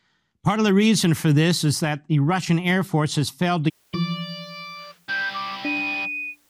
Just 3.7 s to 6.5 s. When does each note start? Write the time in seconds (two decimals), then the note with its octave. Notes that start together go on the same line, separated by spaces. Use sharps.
3.94 E3 F3 D5
5.09 G3 E4 G6
5.34 D6
5.65 D4 D#7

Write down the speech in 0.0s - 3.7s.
Part of the reason for this is that the Russian Air Force has failed to